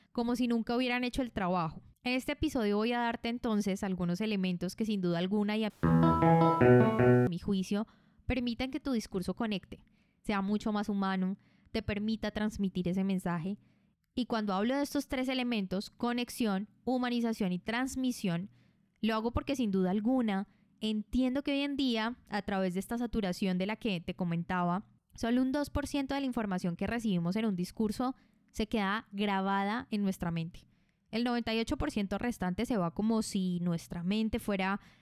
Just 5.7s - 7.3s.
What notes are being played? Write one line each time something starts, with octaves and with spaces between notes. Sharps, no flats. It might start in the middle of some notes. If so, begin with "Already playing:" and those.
E2
E4
E3
E4
B2
A3
B2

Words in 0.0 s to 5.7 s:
como si nunca hubieran hecho el trabajo? En este episodio voy a darte entonces algunos elementos que sin duda alguna y a